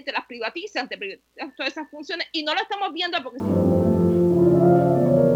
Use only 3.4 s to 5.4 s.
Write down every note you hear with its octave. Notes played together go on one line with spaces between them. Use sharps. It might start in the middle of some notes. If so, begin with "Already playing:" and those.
Already playing: G2 A3 E4
F2
F2
A3
F3
F3
C#3 E4
F4
C#3 D5
E5
F3 F5
D5
F3
E5
E1 D5
C#5
A#4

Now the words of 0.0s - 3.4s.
y te las privatizan, te privatizan todas esas funciones y no lo estamos viendo porque